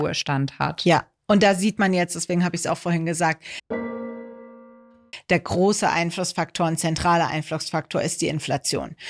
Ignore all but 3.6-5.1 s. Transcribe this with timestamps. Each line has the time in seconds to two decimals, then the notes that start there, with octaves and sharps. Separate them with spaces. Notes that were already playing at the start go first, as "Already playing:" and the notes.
3.70 A#3 C5 B6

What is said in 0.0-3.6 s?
Ruhestand hat. Ja, und da sieht man jetzt, deswegen habe ich es auch vorhin gesagt,